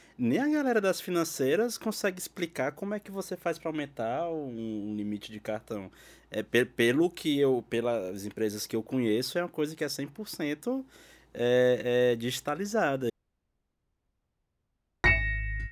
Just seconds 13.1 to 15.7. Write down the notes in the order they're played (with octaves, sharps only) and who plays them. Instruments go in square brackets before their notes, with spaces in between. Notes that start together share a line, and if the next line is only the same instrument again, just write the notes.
[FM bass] G#1 [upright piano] A#6 C#7 E7